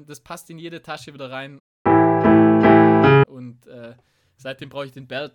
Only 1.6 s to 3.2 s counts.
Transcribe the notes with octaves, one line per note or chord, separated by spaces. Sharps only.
A2 E3 A3 E4 G4
A2 E3 A3 E4 G4
A2 E3 A3 E4 G4
C#3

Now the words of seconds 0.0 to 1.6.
das passt in jede Tasche wieder rein